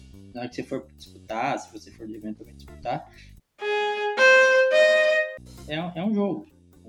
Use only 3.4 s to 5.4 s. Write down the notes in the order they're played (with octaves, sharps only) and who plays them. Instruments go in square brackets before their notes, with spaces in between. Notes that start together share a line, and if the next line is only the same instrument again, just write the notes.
[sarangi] G#4
C5
D#5